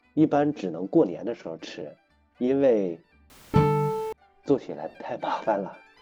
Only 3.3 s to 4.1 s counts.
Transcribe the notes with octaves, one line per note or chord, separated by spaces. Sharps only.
D3 G3 D4 A4